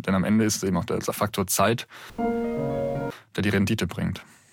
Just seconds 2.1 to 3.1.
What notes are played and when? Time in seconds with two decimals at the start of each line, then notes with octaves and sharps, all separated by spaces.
2.18 A#3 F5
2.44 D#5
2.57 C#3
2.70 C#5
2.95 C#3 A#4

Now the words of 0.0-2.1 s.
Denn am Ende ist es eben auch der Faktor Zeit,